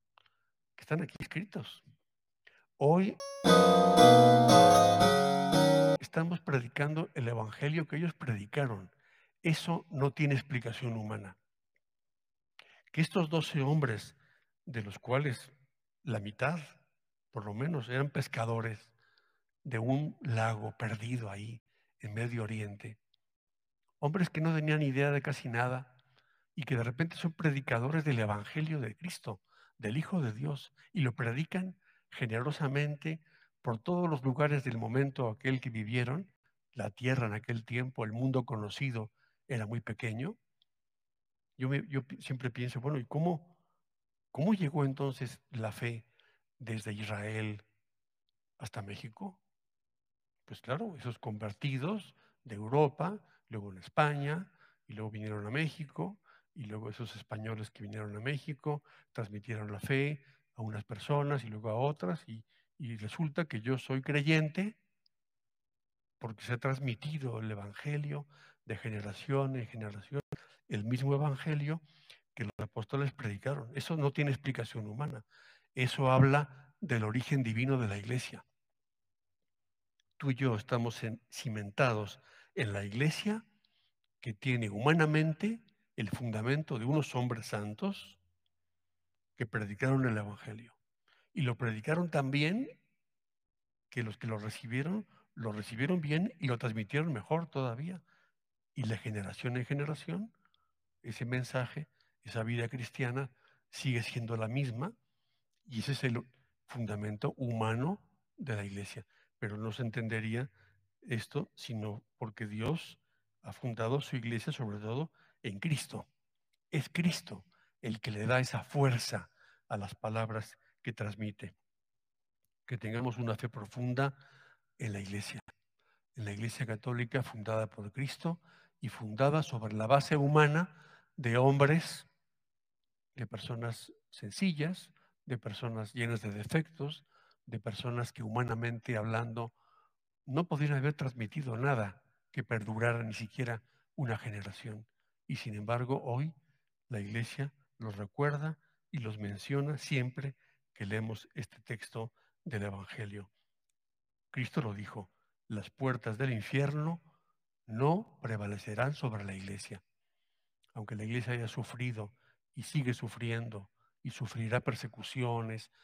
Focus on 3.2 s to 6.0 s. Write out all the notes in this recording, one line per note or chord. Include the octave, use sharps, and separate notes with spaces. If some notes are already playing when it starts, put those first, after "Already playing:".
Already playing: C#5
F#2 F3 B3 D#4
B2 A#3 D#4 B4
G#2 F3 B3 D#4 C#5
C#5
D#5
C#3 F#3 C#4
D#3 F#3 C#4